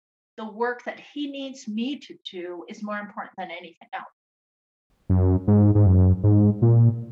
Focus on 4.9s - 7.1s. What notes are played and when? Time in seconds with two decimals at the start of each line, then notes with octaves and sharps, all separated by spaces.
5.10 F#2
5.48 G#2
5.75 G#2
5.86 F#2
6.23 G#2
6.62 A#2